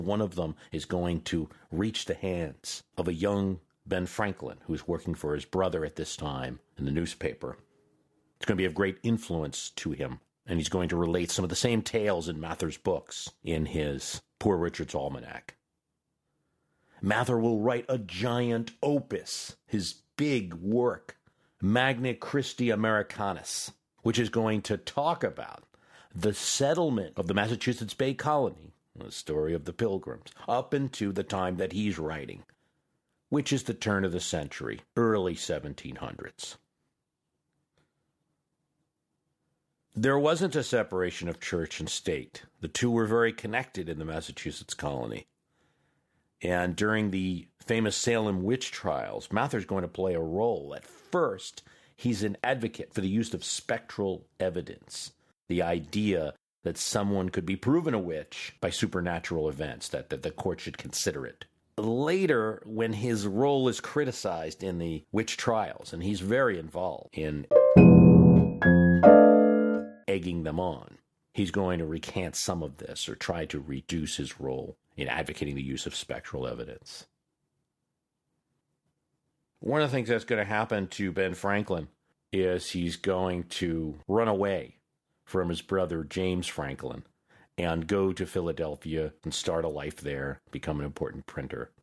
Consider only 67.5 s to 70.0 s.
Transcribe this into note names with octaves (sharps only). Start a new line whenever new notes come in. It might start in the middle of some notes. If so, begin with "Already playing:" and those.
C5 D5
F1 A#1 E2 G#3 B3 D#7
F2 G#6
A3 D4 B4 D5 D#5 F5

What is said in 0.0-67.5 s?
One of them is going to reach the hands of a young Ben Franklin who's working for his brother at this time in the newspaper. It's going to be of great influence to him. And he's going to relate some of the same tales in Mather's books in his Poor Richard's Almanac. Mather will write a giant opus, his big work, Magnalia Christi Americana, which is going to talk about the settlement of the Massachusetts Bay Colony, the story of the Pilgrims, up into the time that he's writing, which is the turn of the century, early 1700s. There wasn't a separation of church and state. The two were very connected in the Massachusetts colony. And during the famous Salem witch trials, Mather's going to play a role. At first, he's an advocate for the use of spectral evidence, the idea that someone could be proven a witch by supernatural events, that, that the court should consider it. Later, when his role is criticized in the witch trials, and he's very involved in